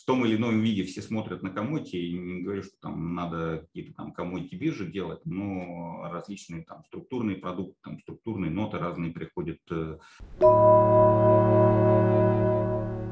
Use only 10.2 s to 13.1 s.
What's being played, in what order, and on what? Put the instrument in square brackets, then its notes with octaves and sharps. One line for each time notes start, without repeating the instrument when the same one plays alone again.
[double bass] A2 F#3 [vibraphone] F#4 D#5 B5